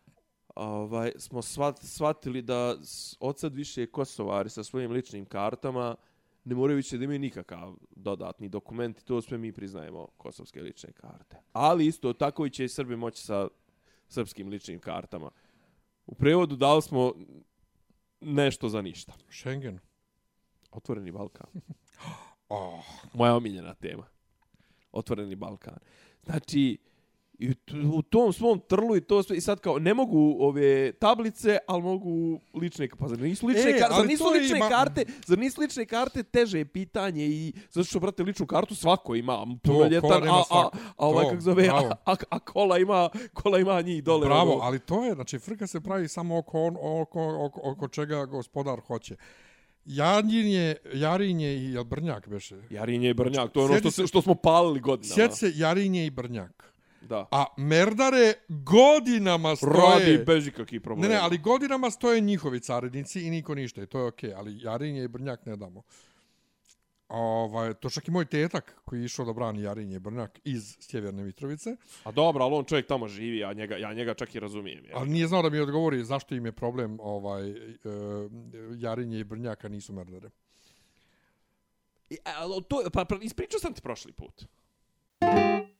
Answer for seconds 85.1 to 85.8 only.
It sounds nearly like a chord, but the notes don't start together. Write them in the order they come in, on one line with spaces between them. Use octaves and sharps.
F4 A4 G#3 G4